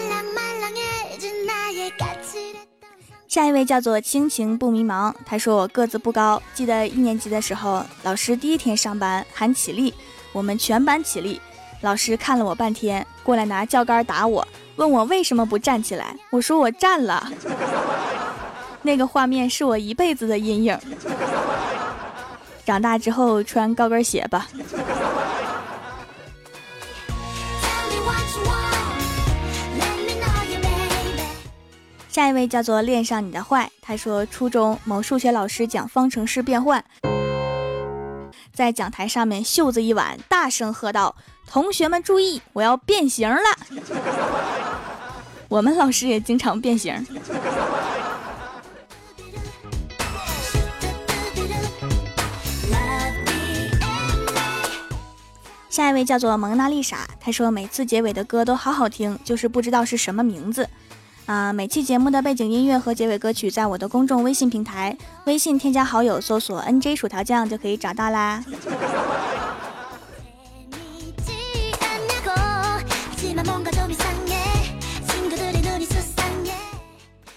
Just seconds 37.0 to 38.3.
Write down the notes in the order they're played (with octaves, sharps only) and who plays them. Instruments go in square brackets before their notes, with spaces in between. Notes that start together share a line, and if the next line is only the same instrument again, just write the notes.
[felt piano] C#2 [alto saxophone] C5